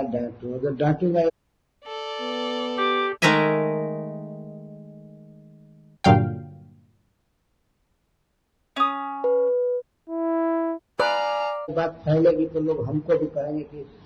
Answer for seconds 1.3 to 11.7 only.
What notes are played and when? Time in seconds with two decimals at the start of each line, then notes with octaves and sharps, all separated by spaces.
1.86 A4 D5
2.21 B3
2.77 G4 D6
3.22 D#3 G#3 A3 A#4 E5 G#5
6.04 G2 A#2 D3 F#3 F5 G5
8.76 C#4 D#6
9.24 B4
10.09 E4
11.00 B4 D5 F5 G#5 A#5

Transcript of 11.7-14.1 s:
बात फैलेगी तो लोग हमको भी कहेंगे कि